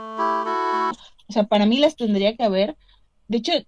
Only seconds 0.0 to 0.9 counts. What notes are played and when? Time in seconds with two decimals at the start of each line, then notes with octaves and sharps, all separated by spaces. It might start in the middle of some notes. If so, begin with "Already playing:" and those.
Already playing: A3
0.18 E4 G4
0.45 E4 F#4 A4
0.73 A3